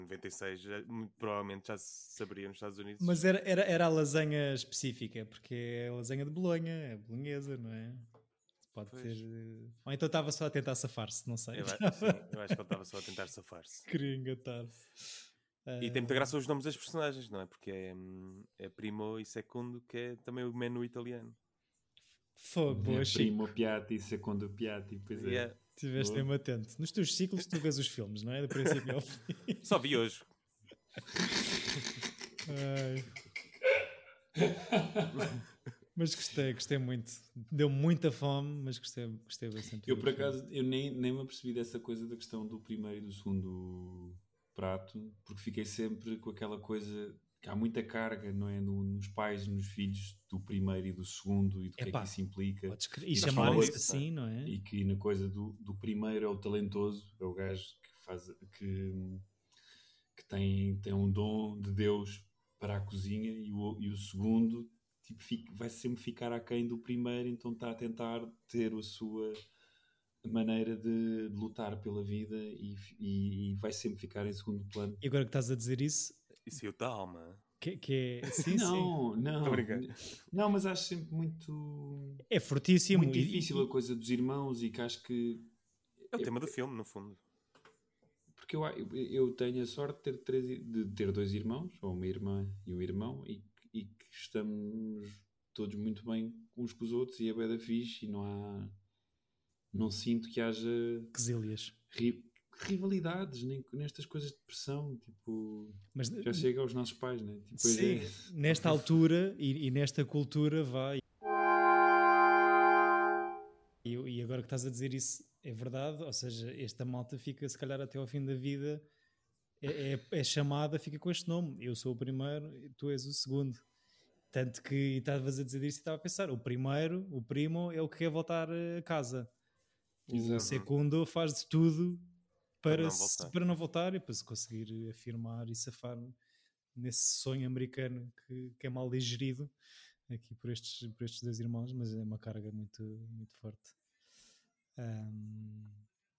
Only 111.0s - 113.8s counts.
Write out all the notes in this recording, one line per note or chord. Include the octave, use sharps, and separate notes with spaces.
G#3 F4 G#4 G5